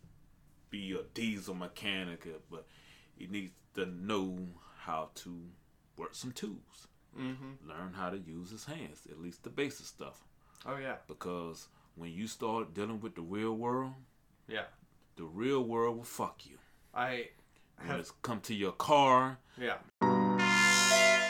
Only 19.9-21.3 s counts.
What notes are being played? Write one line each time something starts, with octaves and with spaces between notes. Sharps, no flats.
G2 B2 A#5
F4
E5